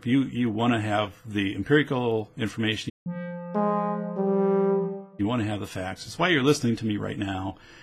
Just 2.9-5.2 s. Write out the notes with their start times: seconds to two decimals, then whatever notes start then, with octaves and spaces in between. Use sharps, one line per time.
3.06 F3
3.55 G#3
4.17 G3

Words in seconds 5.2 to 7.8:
You want to have the facts. It's why you're listening to me right now.